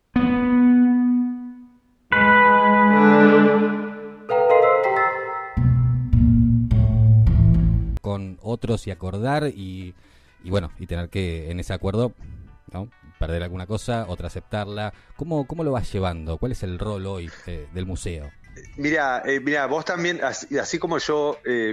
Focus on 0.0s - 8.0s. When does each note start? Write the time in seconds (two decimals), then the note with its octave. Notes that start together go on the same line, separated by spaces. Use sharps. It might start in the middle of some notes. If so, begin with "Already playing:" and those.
0.16 B3
2.12 G#3 B4
2.90 D3 D4
4.29 A4 B4 F5 G5 A#5
4.49 A4 A#4 D#5 F5 C6 C7
4.62 C5 E6 B6
4.83 G4 G5 A#5 B6 C7
4.97 E6 A6
5.57 B2
6.13 A#2
6.71 A2
7.27 E3
7.54 A1